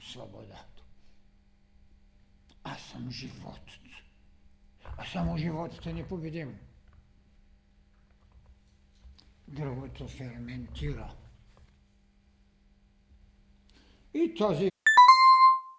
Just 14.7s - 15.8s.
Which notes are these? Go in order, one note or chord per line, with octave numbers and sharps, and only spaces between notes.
A6
B5
C6